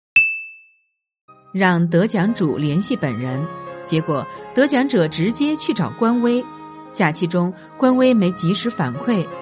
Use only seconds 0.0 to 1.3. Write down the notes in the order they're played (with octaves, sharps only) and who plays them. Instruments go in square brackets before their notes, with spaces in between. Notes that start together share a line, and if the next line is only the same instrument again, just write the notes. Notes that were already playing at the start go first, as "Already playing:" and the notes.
[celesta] E7